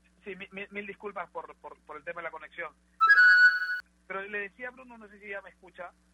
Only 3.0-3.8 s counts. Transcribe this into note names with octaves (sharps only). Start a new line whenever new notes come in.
E6
G#6
F#6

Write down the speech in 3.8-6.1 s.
Pero le decía Bruno, no sé si ya me escucha,